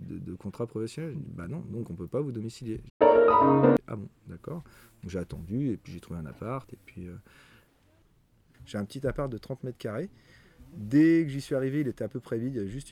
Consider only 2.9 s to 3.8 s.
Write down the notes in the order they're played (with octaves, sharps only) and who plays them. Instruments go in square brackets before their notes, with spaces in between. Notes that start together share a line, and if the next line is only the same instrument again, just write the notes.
[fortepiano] A4 A#4 C#5 D5 A#5
A#4
A#5 B5 D#6
C#3 D#4
B3 D4 A#4 C5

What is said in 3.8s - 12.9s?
ah bon, d'accord. J'ai attendu et puis j'ai trouvé un appart et puis j'ai un petit appart de 30 mètres carrés. Dès que j'y suis arrivé, il était à peu près vide, il y avait juste